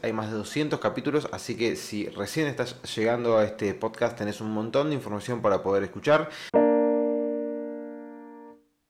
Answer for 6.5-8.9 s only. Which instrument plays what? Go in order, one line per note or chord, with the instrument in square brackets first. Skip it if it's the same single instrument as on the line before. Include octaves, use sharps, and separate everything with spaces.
[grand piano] A#3 D4